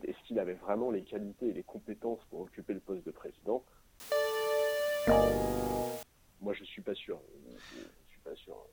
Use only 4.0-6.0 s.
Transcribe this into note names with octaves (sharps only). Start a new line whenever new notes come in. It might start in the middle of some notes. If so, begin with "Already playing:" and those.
A4 D5
G1 B2 A#3 D#5 G#5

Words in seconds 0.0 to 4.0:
Est-ce qu'il avait vraiment les qualités et les compétences pour occuper le poste de président?